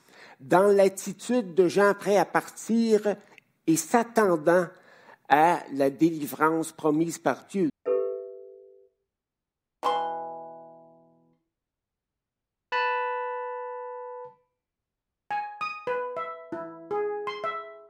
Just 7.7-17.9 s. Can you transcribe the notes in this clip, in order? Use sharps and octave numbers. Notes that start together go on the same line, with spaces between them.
G4 A4 B4 E5
B2 E3 C6
B4 A5 B5
G#5
D#6
B4
E5
E4
G#4
C6
E5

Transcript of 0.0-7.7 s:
dans l'attitude de gens prêts à partir et s'attendant à la délivrance promise par Dieu.